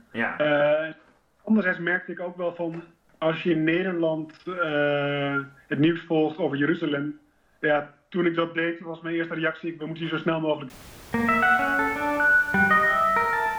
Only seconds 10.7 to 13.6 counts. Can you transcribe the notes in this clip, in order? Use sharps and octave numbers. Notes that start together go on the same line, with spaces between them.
A#3
E5
F#5
C#4
A4
D4
F#6
G3
D#5
E5
A#4
A5